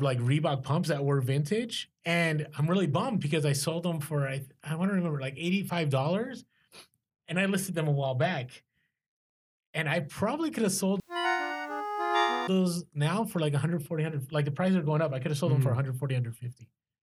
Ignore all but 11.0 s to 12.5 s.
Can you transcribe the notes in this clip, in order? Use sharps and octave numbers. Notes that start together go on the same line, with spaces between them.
F4
B5
F#5 A#5
D4
G#4
F4
A#5 D6
B3